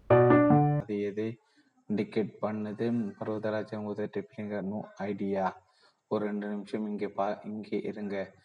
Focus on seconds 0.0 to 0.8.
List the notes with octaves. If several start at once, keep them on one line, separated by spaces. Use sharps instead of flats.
B2 D5
D4
D3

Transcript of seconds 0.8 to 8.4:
அது எது? இண்டிகேட் பண்ணுது. பர்வதராஜன் உதட்டிப்பிங்க நோ ஐடியா ஒரு ரெண்டு நிமிஷம் இங்கே பா இங்கே இருங்க.